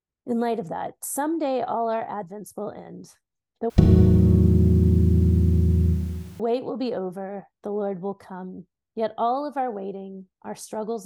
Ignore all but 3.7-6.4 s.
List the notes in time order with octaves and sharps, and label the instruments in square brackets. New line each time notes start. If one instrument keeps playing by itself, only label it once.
[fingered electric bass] E2 A2 D#3 F#3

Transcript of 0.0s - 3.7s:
in light of that, someday all our Advents will end. The